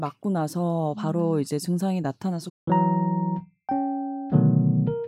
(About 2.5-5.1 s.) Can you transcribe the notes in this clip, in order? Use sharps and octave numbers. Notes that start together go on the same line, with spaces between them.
E3 F#3 A#5
C#4 G5
B2 D3 D#3 F#3 A3 B3
A#4